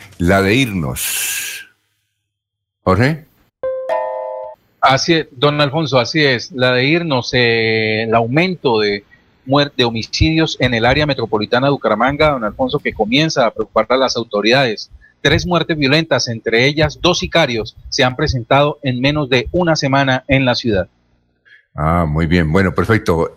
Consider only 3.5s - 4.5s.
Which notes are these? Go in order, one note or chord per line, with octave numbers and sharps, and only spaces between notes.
C5
D#5 E5 F#5 A5 B5